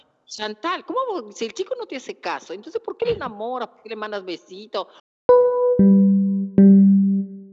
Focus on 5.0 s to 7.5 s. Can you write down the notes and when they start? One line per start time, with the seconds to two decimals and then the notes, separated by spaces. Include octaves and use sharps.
5.29 B4
5.79 G3
6.58 G3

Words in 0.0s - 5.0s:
Chantal, ¿cómo si el chico no te hace caso? Entonces, ¿por qué le enamoras? ¿Por qué le mandas besitos?